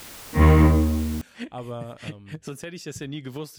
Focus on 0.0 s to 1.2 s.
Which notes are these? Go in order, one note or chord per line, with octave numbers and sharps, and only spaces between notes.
D#2 D#3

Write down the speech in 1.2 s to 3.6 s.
Aber ähm, sonst hätte ich das ja nie gewusst.